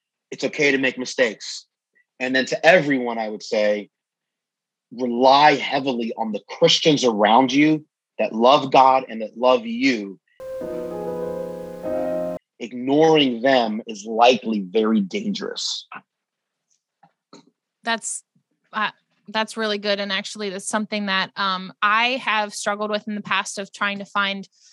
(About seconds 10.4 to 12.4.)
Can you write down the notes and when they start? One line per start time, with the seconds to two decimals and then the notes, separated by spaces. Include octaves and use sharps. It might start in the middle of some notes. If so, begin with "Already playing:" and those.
Already playing: C5
10.61 F3 B3 D#4
10.91 G#4
11.07 B4
11.22 C5
11.83 F3 C4 D#4 D#5
11.94 F5
12.04 D#5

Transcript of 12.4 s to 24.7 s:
Ignoring them is likely very dangerous. That's uh, that's really good, and actually, that's something that um, I have struggled with in the past of trying to find